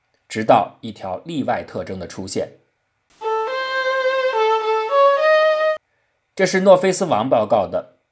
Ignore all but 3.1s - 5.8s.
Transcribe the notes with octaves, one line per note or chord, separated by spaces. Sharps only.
A4
C5
A4
A4
C#5
D#5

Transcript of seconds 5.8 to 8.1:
这是诺菲斯王报告的。